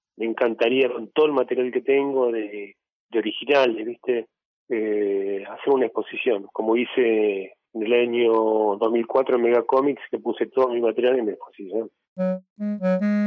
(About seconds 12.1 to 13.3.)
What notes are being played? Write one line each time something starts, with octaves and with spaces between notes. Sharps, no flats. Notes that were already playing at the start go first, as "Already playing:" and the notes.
F#3
G#3
F#3
G#3